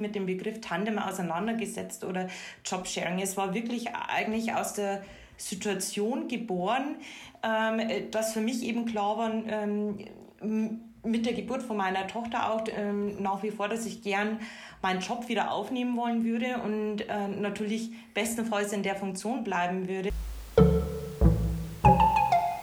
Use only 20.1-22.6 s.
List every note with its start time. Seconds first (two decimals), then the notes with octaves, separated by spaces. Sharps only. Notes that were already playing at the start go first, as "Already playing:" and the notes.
Already playing: G#1
20.58 D2 D3 F3 A4
21.21 B1 A2 E3
21.84 C2 C3 F3 G#5
22.00 A5
22.16 G#5
22.32 F5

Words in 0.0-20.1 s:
mit dem Begriff Tandem auseinandergesetzt oder Jobsharing. Es war wirklich eigentlich aus der Situation geboren, ähm, dass für mich eben klar war, ähm, mit der Geburt von meiner Tochter auch ähm, nach wie vor, dass ich gern meinen Job wieder aufnehmen wollen würde und äh, natürlich bestenfalls in der Funktion bleiben würde,